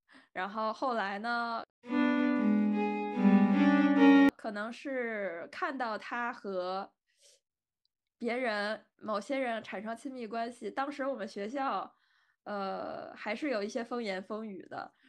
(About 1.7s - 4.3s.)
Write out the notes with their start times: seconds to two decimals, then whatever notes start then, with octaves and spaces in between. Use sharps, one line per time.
1.85 B3 D4
2.37 G#3
2.73 G#4
3.12 G3 G#3 B3
3.53 C#4 D4
3.97 C#4 A#4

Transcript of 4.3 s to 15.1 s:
可能是看到他和别人某些人产生亲密关系。当时我们学校，呃，还是有一些风言风语的。